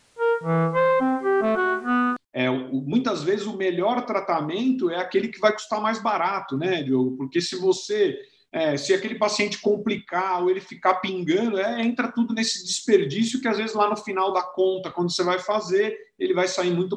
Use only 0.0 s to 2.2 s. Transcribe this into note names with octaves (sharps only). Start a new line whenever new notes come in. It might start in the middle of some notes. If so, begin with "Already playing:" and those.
A#4
E3
C5
C4
G4
A3
F#4
B3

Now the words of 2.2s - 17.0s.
é, muitas vezes o melhor tratamento é aquele que vai custar mais barato, né, Diogo? Porque se você é, se aquele paciente complicar ou ele ficar pingando, é, entra tudo nesse desperdício que às vezes lá no final da conta, quando você vai fazer, ele vai sair muito